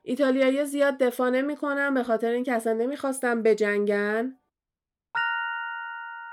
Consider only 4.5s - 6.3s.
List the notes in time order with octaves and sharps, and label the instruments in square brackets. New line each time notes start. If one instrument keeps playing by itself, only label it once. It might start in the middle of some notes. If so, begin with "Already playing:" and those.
[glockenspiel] A#5 F6 F#6 A#6 F7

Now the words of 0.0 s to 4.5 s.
ایتالیایی زیاد دفاع نمی‌کنن به خاطر اینکه اصلا نمی‌خواستن بجنگن.